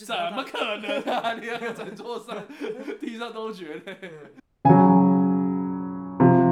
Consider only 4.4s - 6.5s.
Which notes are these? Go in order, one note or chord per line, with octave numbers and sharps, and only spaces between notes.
C#3 F#3 G#5
C3 F3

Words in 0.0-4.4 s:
怎么可能啊？你那个整座山地上都蕨类，